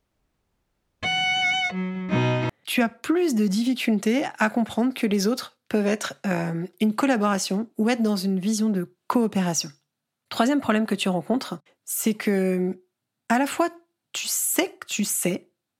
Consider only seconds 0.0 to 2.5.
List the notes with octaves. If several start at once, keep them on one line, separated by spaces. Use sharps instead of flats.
F#5
F#3
B2 D#4